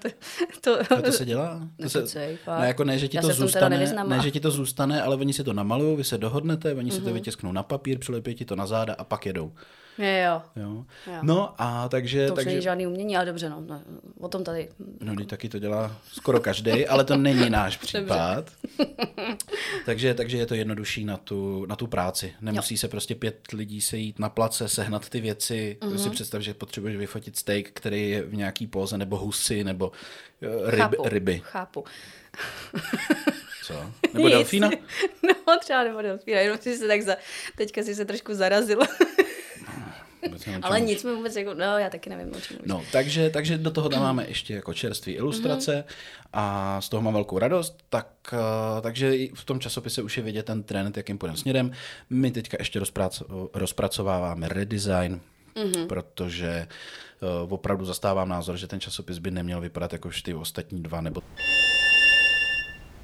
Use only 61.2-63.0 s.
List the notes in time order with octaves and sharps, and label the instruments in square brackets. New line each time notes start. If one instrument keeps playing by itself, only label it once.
[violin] A6 F7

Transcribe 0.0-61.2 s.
To, to... A to se dělá? To se, Nekecej, ne, jako ne, že ti to zůstane, ne, že ti to zůstane, ale oni si to namalují, vy se dohodnete, oni mm-hmm. si to mhm. vytisknou na papír, přilepí ti to na záda a pak jedou. Je, jo. jo. jo. No a takže... To takže... není žádný umění, ale dobře, no, no o tom tady... No, taky to dělá skoro každý, ale to není náš případ. takže, takže je to jednodušší na tu, na tu práci. Nemusí jo. se prostě pět lidí sejít na place, sehnat ty věci. Mm-hmm. Si představ, že potřebuješ vyfotit steak, který je v nějaký póze, nebo husy, nebo eh, ryb, Chápu. ryby. Chápu. Co? Nebo delfína? No, třeba nebo delfína, jenom si se tak za... Teďka si se trošku zarazil. Ale nic mi vůbec jako, no já taky nevím, o čem No, takže, takže do toho tam máme ještě jako čerstvé ilustrace mm-hmm. a z toho mám velkou radost, tak, uh, takže v tom časopise už je vidět ten trend, jakým půjdeme směrem. My teďka ještě rozpracováváme redesign, mm-hmm. protože uh, opravdu zastávám názor, že ten časopis by neměl vypadat jako ty ostatní dva nebo